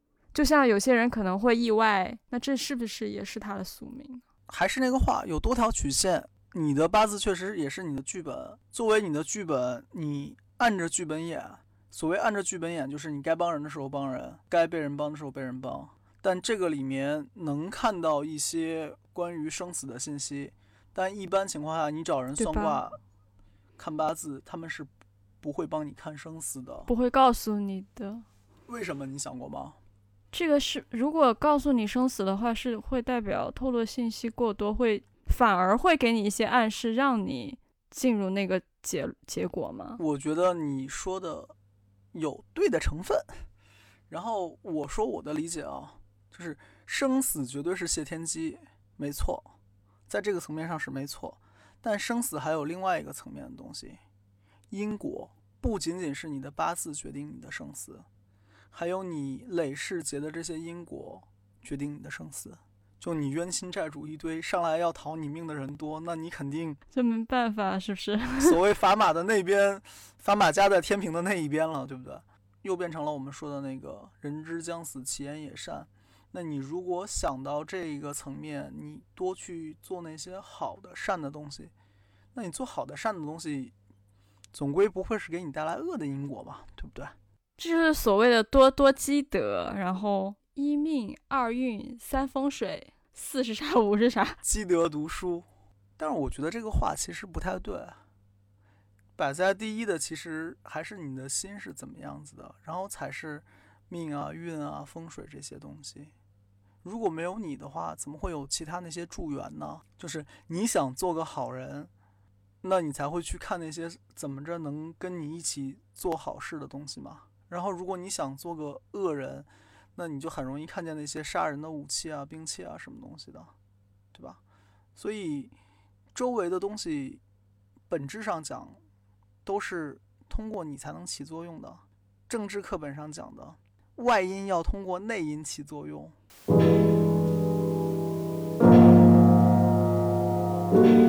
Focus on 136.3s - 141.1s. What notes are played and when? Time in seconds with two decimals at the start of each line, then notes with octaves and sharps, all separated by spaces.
136.48 G2 E3 G#3
138.60 G#2 F3 A#3
140.72 G3 A#3 D#4 F#4 A4